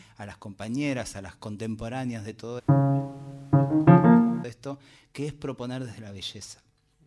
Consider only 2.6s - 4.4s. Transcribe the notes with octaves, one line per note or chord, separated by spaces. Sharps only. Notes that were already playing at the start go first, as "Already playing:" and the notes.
C#3
C#3
D#3
C#3 F3
F3 A#3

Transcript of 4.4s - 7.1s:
esto, que es proponer desde la belleza.